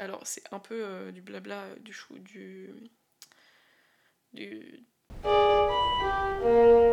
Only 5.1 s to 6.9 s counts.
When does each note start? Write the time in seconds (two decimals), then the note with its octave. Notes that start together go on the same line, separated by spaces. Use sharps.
5.25 G#4 D5
5.70 B5
6.01 G4
6.42 A#3